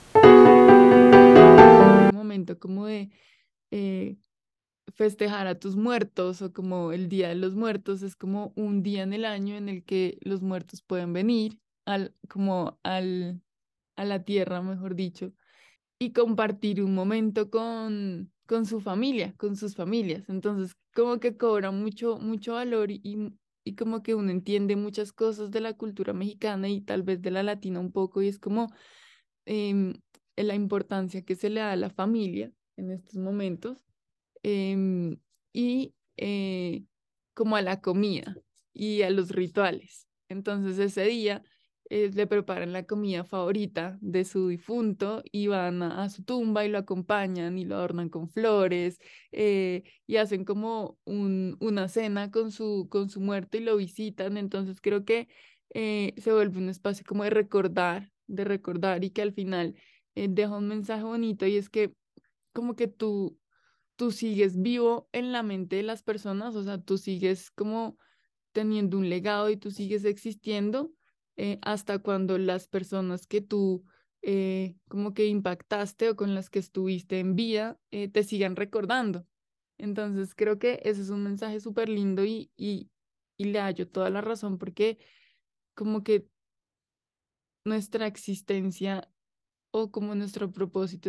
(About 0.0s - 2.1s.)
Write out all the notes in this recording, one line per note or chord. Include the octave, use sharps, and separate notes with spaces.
A4
B3 F#4 G#4
B3 F#4
B3 G4
B3
B3 G4
E3 F#4 G#4
A#3 G4 A4
G3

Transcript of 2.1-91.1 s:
momento como de eh, festejar a tus muertos o como el Día de los Muertos es como un día en el año en el que los muertos pueden venir al, como al, a la tierra, mejor dicho, y compartir un momento con, con su familia, con sus familias. Entonces como que cobra mucho, mucho valor y, y como que uno entiende muchas cosas de la cultura mexicana y tal vez de la latina un poco, y es como em, la importancia que se le da a la familia en estos momentos em, y eh, como a la comida y a los rituales. Entonces ese día eh, le preparan la comida favorita de su difunto y van a, su tumba y lo acompañan y lo adornan con flores eh, y hacen como un, una cena con su, con su muerto y lo visitan. Entonces creo que eh, se vuelve un espacio como de recordar, de recordar y que al final deja un mensaje bonito y es que como que tú, tú sigues vivo en la mente de las personas, o sea, tú sigues como teniendo un legado y tú sigues existiendo eh, hasta cuando las personas que tú eh, como que impactaste o con las que estuviste en vida eh, te sigan recordando. Entonces creo que ese es un mensaje súper lindo y, y, y le hallo toda la razón porque como que nuestra existencia o como nuestro propósito